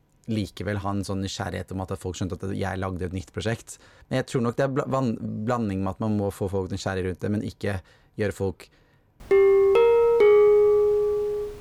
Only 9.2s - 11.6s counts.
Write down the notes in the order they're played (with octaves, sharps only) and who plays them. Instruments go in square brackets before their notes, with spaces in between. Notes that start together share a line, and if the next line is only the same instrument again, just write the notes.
[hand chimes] G4
A#4
G#4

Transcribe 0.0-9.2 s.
likevel ha en sånn nysgjerrighet om at folk skjønte at jeg lagde et nytt prosjekt. Men jeg tror nok det er bl blanding med at man må få folk nysgjerrige rundt det, men ikke gjøre folk